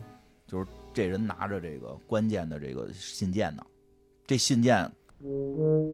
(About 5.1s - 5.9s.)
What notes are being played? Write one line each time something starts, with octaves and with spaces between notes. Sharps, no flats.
C#3
D#3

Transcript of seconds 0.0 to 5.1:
就是这人拿着这个关键的这个信件呢。这信件